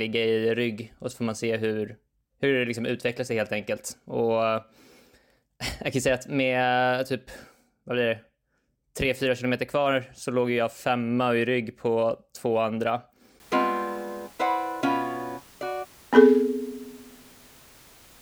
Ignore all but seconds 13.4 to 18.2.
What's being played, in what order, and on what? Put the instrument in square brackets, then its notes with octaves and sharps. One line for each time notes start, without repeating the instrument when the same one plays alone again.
[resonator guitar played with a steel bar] G3 G#3 B3 C4 F4
E4 B4 C5 D5 F#5
B2 B3 C#4 F4
F#4 D5
[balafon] B3 C4 G#4 A4